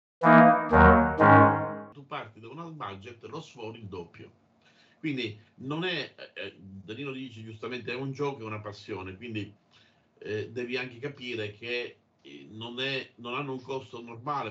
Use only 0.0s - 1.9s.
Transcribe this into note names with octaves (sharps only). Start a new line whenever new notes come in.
E3 A#3 D#4
D#2 D#3 F#3
G#2 D#3 G#3 C#4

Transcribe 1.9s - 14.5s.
tu parti da un budget e lo sfori il doppio. Quindi non è, eh, eh, Danilo dice giustamente, è un gioco, è una passione, quindi eh, devi anche capire che eh, non, è, non, hanno un costo normale